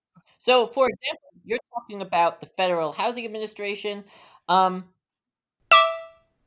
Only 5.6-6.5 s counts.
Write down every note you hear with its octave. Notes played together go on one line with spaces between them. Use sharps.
E5 D6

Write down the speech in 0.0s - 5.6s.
So, for example, you're talking about the Federal Housing Administration. Um,